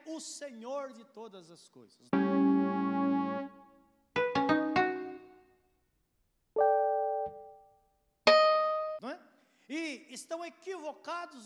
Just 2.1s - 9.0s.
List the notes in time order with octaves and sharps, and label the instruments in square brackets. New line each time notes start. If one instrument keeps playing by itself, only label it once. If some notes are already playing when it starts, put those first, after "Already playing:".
[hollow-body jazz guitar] A2 G3 G4 [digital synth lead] C#4
[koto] B4
C#4
D#4
F#4
[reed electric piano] A4 D5 G5
[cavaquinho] D#5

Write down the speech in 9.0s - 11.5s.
não é? E estão equivocados